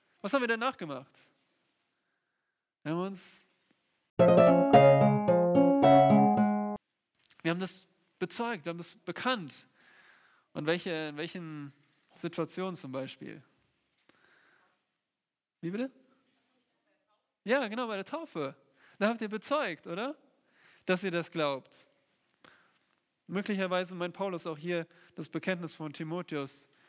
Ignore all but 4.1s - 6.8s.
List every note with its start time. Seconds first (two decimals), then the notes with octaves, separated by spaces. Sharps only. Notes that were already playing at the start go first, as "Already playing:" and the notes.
4.19 F3 E5
4.28 D#5
4.37 D5 E5
4.47 C#4
4.73 C#3 D#5 F5
5.01 G#3
5.28 F3
5.55 C#4
5.82 C#3 E5 F#5
6.10 G#3
6.37 G#3